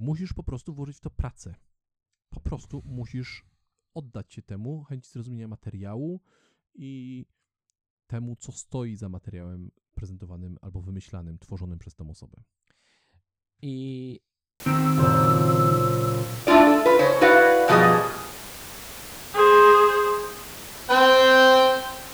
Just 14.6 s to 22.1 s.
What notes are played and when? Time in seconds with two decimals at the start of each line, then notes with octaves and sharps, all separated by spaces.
14.66 D#3 C4 E6
14.97 F#1 A#2 F4 C5 D5
16.47 A3 D4 E4 F4 D5
16.67 A4
16.86 F4 B4
16.99 C#3 C5 C#5
17.21 E4 F#4 B4 D5 F5 F#5
17.68 F#2 B2 F3 G3 G#4 D#5
19.34 G#4 C5
20.90 C4 C5 G5